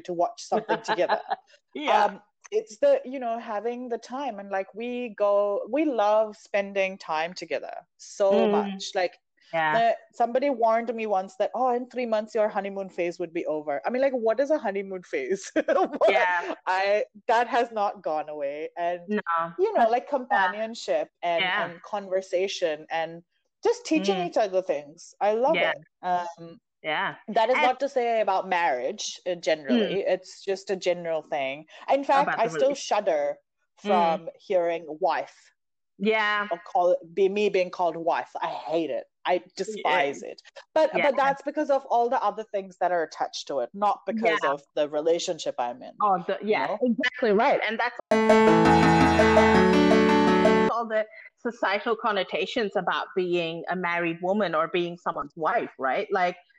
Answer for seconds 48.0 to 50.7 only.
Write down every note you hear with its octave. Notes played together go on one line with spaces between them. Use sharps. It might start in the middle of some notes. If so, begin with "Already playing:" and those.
A3
A3
E3
E2
E2
E2
A3
A3
F#3
D4
A3
D4
F#3
A3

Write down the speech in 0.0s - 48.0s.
to watch something together Yeah. um it's the you know having the time and like we go we love spending time together so Mm. much like yeah. somebody warned me once that oh in three months your honeymoon phase would be over i mean like what is a honeymoon phase Yeah. i that has not gone away and No. you know like companionship and, Yeah. and conversation and just teaching Mm. each other things i love Yeah. it um Yeah. that is And- not to say about marriage uh, generally. It's just a general thing. In fact, I still shudder from hearing wife Yeah. or call it be me being called wife. I hate it. I despise it. But Yeah. but that's because of all the other things that are attached to it, not because Yeah. of the relationship I'm in. Oh, the, yeah, know? exactly right. And that's